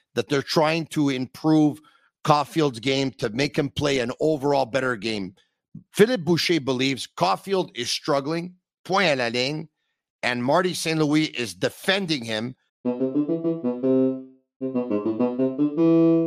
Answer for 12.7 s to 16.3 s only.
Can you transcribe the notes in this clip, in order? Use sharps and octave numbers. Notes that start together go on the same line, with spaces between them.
B2
C3
D3
E3
E3
B2
C3
C3
B2
G#2
A2
B2
C3
D3
E3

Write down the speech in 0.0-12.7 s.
that they're trying to improve Caufield's game to make him play an overall better game. Philippe Boucher believes Caufield is struggling, point à la ligne, and Marty St. Louis is defending him